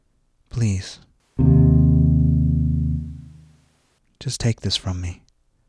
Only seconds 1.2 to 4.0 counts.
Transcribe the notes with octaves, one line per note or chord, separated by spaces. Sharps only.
D#2 C3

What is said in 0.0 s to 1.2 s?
Please,